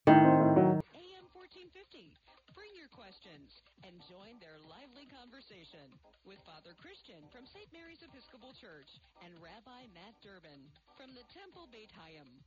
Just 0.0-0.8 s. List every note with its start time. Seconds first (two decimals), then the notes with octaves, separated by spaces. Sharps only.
0.07 A2 D#3
0.24 C4
0.40 A2
0.56 F#3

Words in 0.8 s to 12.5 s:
AM 1450. Bring your questions and join their lively conversation with Father Christian from St. Mary's Episcopal Church and Rabbi Matt Durbin from the Temple Beit HaYam.